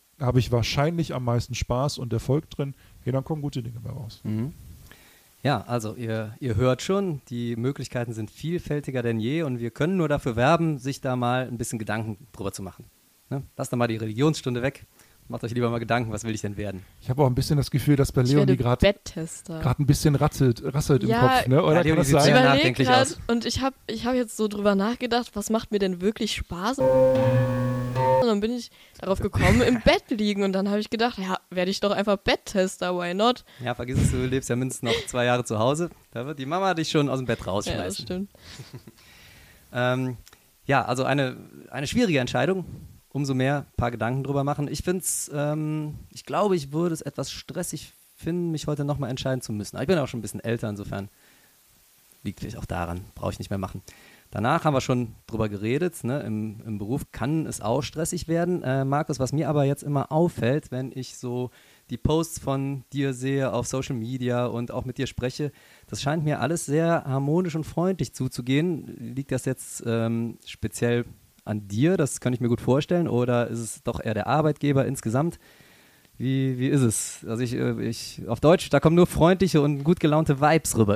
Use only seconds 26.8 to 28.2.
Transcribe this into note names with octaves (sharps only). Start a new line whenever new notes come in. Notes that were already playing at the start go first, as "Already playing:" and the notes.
Already playing: C3
A#2
B2
C3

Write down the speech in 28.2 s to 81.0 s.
und dann bin ich darauf gekommen, im Bett liegen und dann habe ich gedacht, ja, werde ich doch einfach Betttester, why not? Ja, vergiss es, du lebst ja mindestens noch zwei Jahre zu Hause. Da wird die Mama dich schon aus dem Bett Ja, das rausschmeißen. stimmt. Ähm, ja, also eine, eine schwierige Entscheidung. Umso mehr ein paar Gedanken drüber machen. Ich finde es, ähm, ich glaube, ich würde es etwas stressig finden, mich heute nochmal entscheiden zu müssen. Aber ich bin auch schon ein bisschen älter, insofern liegt vielleicht auch daran, brauche ich nicht mehr machen. Danach haben wir schon drüber geredet, ne? Im, im Beruf kann es auch stressig werden. Äh, Markus, was mir aber jetzt immer auffällt, wenn ich so die Posts von dir sehe auf Social Media und auch mit dir spreche, das scheint mir alles sehr harmonisch und freundlich zuzugehen. Liegt das jetzt ähm, speziell an dir? Das kann ich mir gut vorstellen. Oder ist es doch eher der Arbeitgeber insgesamt? Wie, wie ist es? Also ich, äh, ich, auf Deutsch, da kommen nur freundliche und gut gelaunte Vibes rüber,